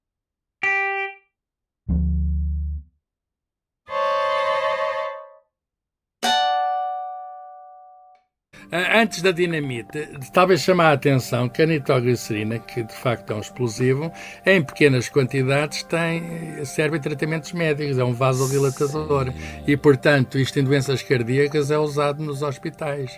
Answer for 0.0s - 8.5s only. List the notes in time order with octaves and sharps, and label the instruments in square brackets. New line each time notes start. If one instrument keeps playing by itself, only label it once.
[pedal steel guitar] G4
[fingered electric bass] D2 F3 A3 B3
[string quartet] C5 C#5 D#5 A5 B5
[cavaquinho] D5 F#5 A5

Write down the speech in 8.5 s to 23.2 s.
antes, da dinamite, talvez chamar a atenção que a nitroglicerina, que de facto é um explosivo, em pequenas quantidades tem, serve em tratamentos médicos, é um vasodilatador. Sim. E, portanto, isto em doenças cardíacas é usado nos hospitais.